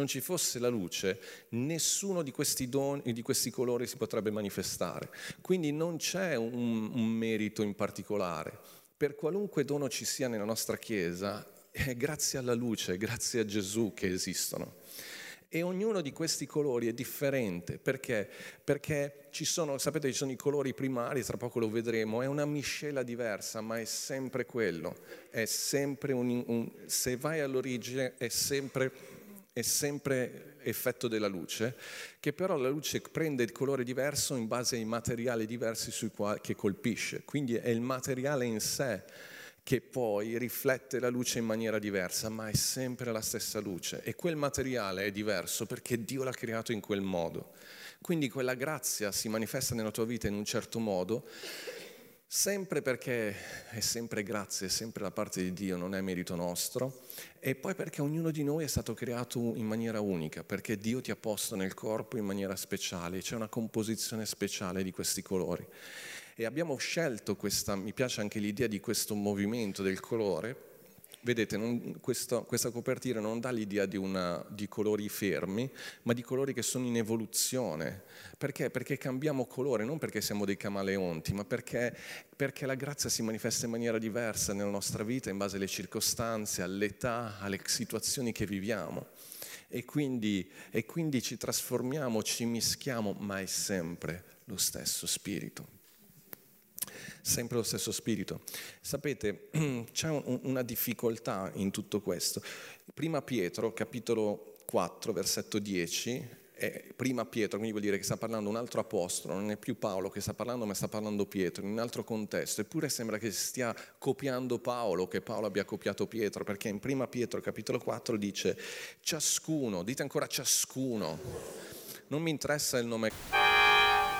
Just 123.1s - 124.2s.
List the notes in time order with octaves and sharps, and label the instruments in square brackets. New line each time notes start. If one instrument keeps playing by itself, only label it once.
[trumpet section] F#4 G#4 A#4 D5 G5 G#5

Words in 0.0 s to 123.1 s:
non ci fosse la luce, nessuno di questi doni, di questi colori si potrebbe manifestare. Quindi non c'è un, un merito in particolare. Per qualunque dono ci sia nella nostra Chiesa, è grazie alla luce, grazie a Gesù che esistono. E ognuno di questi colori è differente perché? Perché ci sono, sapete, ci sono i colori primari, tra poco lo vedremo, è una miscela diversa, ma è sempre quello. È sempre un, un se vai all'origine è sempre, è sempre effetto della luce, che però la luce prende il colore diverso in base ai materiali diversi quali che colpisce. Quindi è il materiale in sé che poi riflette la luce in maniera diversa, ma è sempre la stessa luce. E quel materiale è diverso perché Dio l'ha creato in quel modo. Quindi quella grazia si manifesta nella tua vita in un certo modo, sempre perché è sempre grazia, è sempre da parte di Dio, non è merito nostro, e poi perché ognuno di noi è stato creato in maniera unica, perché Dio ti ha posto nel corpo in maniera speciale, c'è una composizione speciale di questi colori. E abbiamo scelto questa, mi piace anche l'idea di questo movimento del colore. Vedete, non, questa, questa, copertina non dà l'idea di, una, di, colori fermi, ma di colori che sono in evoluzione. Perché? Perché cambiamo colore, non perché siamo dei camaleonti, ma perché, perché la grazia si manifesta in maniera diversa nella nostra vita in base alle circostanze, all'età, alle situazioni che viviamo. E quindi, e quindi ci trasformiamo, ci mischiamo, ma è sempre lo stesso spirito sempre lo stesso spirito. Sapete, c'è un, una difficoltà in tutto questo. Prima Pietro, capitolo 4, versetto 10, è prima Pietro, quindi vuol dire che sta parlando un altro apostolo, non è più Paolo che sta parlando, ma sta parlando Pietro in un altro contesto. Eppure sembra che stia copiando Paolo, che Paolo abbia copiato Pietro, perché in prima Pietro, capitolo 4, dice ciascuno, dite ancora ciascuno. Non mi interessa il nome